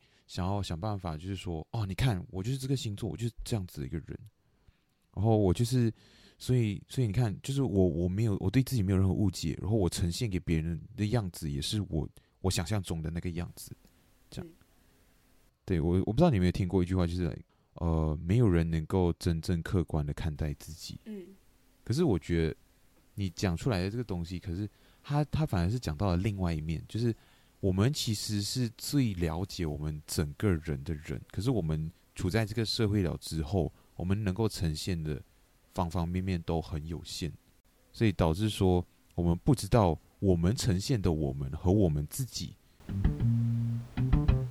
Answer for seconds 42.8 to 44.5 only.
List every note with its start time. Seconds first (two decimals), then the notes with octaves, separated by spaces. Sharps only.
42.89 G2
43.04 D3
43.20 A#2
43.97 C3
44.13 D3
44.28 C3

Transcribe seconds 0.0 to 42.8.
想要想办法，就是说，哦，你看我就是这个星座，我就是这样子的一个人，然后我就是，所以所以你看，就是我我没有我对自己没有任何误解，然后我呈现给别人的样子也是我我想象中的那个样子，这样。嗯、对我我不知道你有没有听过一句话，就是呃，没有人能够真正客观的看待自己。嗯。可是我觉得你讲出来的这个东西，可是。他他反而是讲到了另外一面，就是我们其实是最了解我们整个人的人，可是我们处在这个社会了之后，我们能够呈现的方方面面都很有限，所以导致说我们不知道我们呈现的我们和我们自己